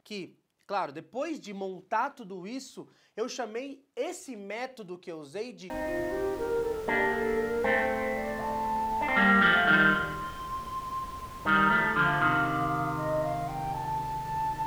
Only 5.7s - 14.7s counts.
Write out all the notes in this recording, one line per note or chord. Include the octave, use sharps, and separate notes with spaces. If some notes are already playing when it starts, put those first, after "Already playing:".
Already playing: C4 D#4
F4
G4
A#4
A4
A#3 D4 G4
A4
A#4
A3 C4 C5
D5
A5
D4
C4
G3 A#3 G5
G5
F3 A3
F5
D#3 G3
C6
D#3 G3 A#5
A#5
F3 A3
A5
D3 F3
F5
C3 D#3
D#5
F5
G5
A5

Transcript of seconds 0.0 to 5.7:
que Claro, depois de montar tudo isso, eu chamei esse método que eu usei de